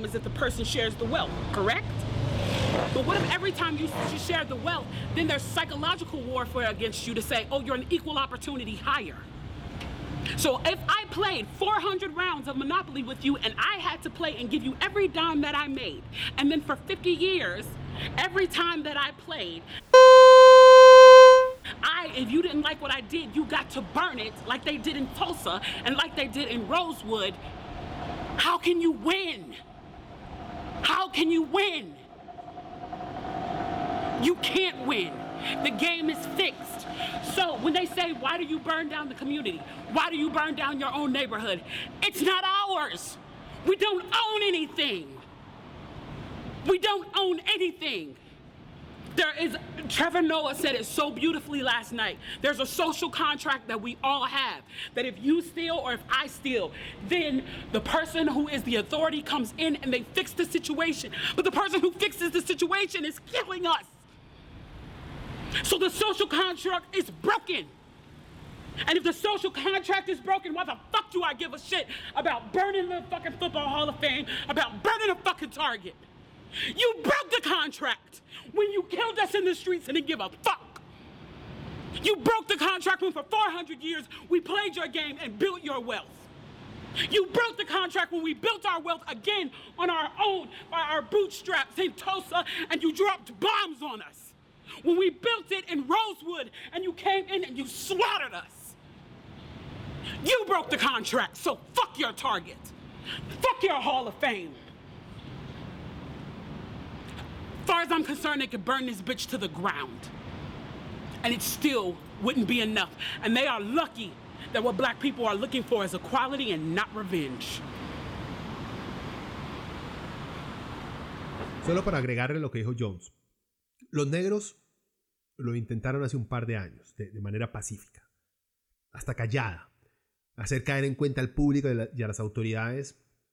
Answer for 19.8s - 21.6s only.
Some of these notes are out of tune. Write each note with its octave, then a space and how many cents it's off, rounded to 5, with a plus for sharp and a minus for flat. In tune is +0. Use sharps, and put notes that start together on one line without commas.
C5 -25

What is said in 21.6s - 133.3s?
I if you didn't like what I did, you got to burn it like they did in Tulsa and like they did in Rosewood. How can you win? How can you win? You can't win. The game is fixed. So when they say, why do you burn down the community? Why do you burn down your own neighborhood? It's not ours. We don't own anything. We don't own anything. There is, Trevor Noah said it so beautifully last night. There's a social contract that we all have that if you steal or if I steal, then the person who is the authority comes in and they fix the situation. But the person who fixes the situation is killing us. So the social contract is broken. And if the social contract is broken, why the fuck do I give a shit about burning the fucking Football Hall of Fame, about burning a fucking Target? You broke the contract when you killed us in the streets and didn't give a fuck. You broke the contract when for 400 years we played your game and built your wealth. You broke the contract when we built our wealth again on our own by our bootstraps in Tulsa and you dropped bombs on us. When we built it in Rosewood and you came in and you slaughtered us. You broke the contract, so fuck your target. Fuck your Hall of Fame. As far as I'm concerned, they could burn this bitch to the ground. And it still wouldn't be enough. And they are lucky that what black people are looking for is equality and not revenge. Solo para agregarle lo que dijo Jones. Los negros lo intentaron hace un par de años, de, manera pacífica, hasta callada, hacer caer en cuenta al público y a, la, y a las autoridades